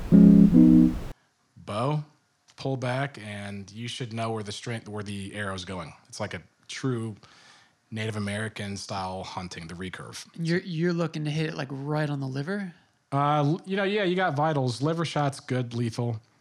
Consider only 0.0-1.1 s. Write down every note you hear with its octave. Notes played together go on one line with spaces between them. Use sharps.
F3 G#3 C#4
F3 B3 D#4